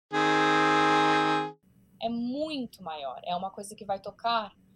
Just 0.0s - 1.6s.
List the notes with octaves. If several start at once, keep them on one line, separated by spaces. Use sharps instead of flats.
D#3 C4 G#4